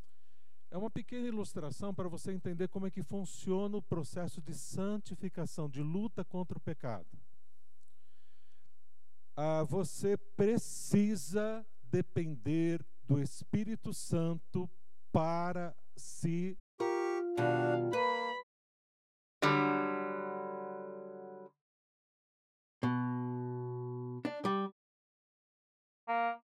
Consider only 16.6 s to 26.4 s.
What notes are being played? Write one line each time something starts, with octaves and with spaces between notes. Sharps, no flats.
F4 G4 A#4 C#6
B2 D#3 G3 D4 F#4 F5
A#3 B4 B5
D3 F#3 G3
B2
D4
G3
A#3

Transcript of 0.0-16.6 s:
É uma pequena ilustração para você entender como é que funciona o processo de santificação, de luta contra o pecado ah, você precisa depender do Espírito Santo para se